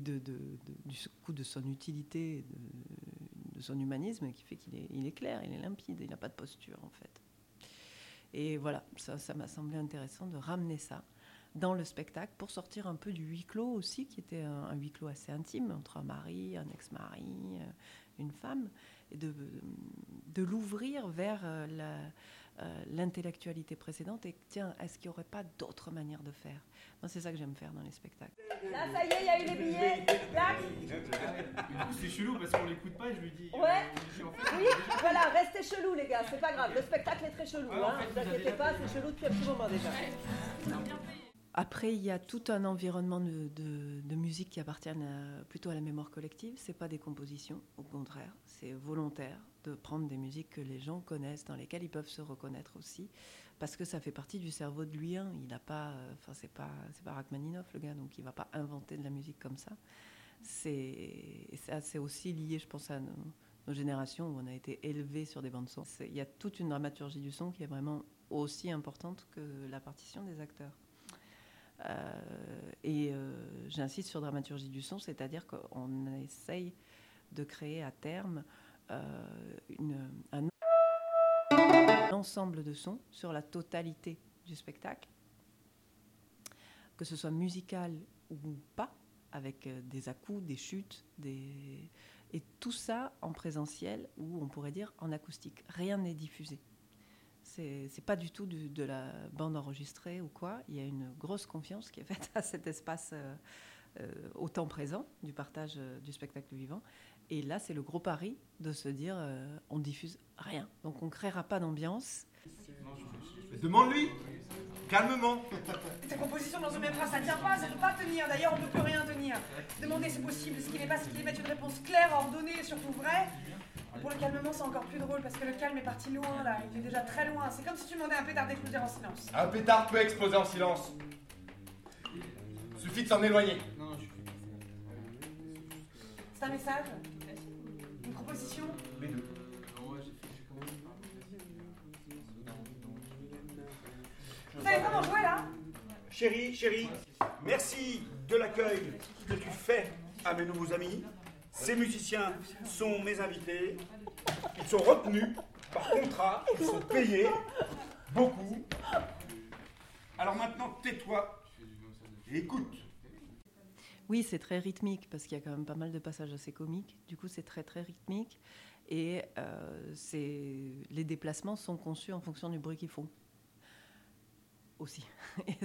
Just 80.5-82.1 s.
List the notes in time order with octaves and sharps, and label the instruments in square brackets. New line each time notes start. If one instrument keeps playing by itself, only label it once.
[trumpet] E5
E5
[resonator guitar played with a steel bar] D4
E4
F#4
E4
A3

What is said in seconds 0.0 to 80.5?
du coup de son utilité, de, son humanisme, qui fait qu'il est, il est clair, il est limpide, il n'a pas de posture, en fait. Et voilà, ça m'a semblé intéressant de ramener ça dans le spectacle pour sortir un peu du huis clos aussi, qui était un, un huis clos assez intime entre un mari, un ex-mari, euh, une femme, et de, de l'ouvrir vers euh, l'intellectualité précédente. Et tiens, est-ce qu'il n'y aurait pas d'autres manières de faire? Moi, c'est ça que j'aime faire dans les spectacles. Là, ça y est, il y a eu les billets. C'est chelou parce qu'on l'écoute pas et je lui dis. Ouais. Oui, voilà, restez chelou, les gars, c'est pas grave. Le spectacle est très chelou. Ah, hein. en fait, vous inquiétez pas, c'est chelou depuis un petit moment déjà. Après, il y a tout un environnement de, musique qui appartient plutôt à la mémoire collective. C'est pas des compositions, au contraire, c'est volontaire de prendre des musiques que les gens connaissent, dans lesquelles ils peuvent se reconnaître aussi, parce que ça fait partie du cerveau de lui. Il n'a pas, enfin c'est pas, c'est pas Rachmaninoff le gars, donc il va pas inventer de la musique comme ça. C'est, aussi lié, je pense, à nos, générations où on a été élevé sur des bandes son. Il y a toute une dramaturgie du son qui est vraiment aussi importante que la partition des acteurs. Euh, et euh, j'insiste sur dramaturgie du son, c'est-à-dire qu'on essaye de créer à terme euh, un